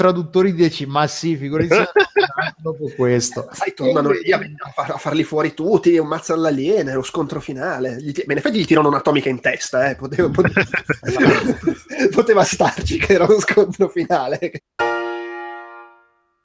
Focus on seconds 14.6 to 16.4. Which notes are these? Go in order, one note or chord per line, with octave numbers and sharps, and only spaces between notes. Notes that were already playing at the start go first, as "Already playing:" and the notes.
F4 A#4 D5 G#5 F6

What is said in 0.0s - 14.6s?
traduttori dieci, ma sì, figurati dopo questo. Sai, tornano lì a, a, farli fuori tutti, un mazzo all'aliena, lo scontro finale. Gli, in effetti gli tirano un'atomica in testa, eh, potevo, potevo... poteva starci che era uno scontro finale, che